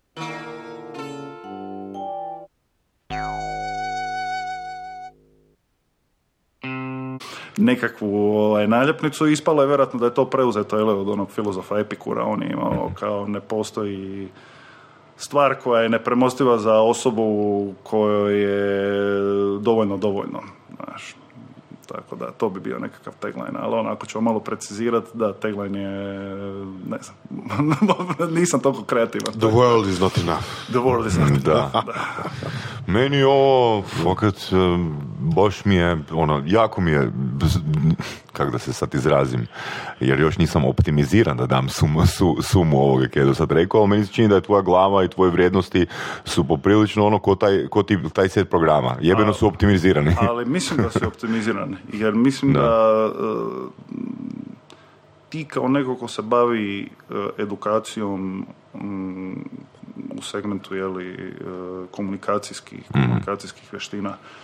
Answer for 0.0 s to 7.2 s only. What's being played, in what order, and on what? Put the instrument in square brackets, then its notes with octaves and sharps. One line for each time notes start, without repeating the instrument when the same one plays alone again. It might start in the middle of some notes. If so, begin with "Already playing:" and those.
[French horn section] A#2 D3 [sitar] D#3 A#3 [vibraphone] E4
[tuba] C#3 [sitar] F4 A4
[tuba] G2 [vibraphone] F#5
[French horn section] E3 D5 [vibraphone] G5 G#5
[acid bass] G#1 [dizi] F#5
[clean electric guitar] C3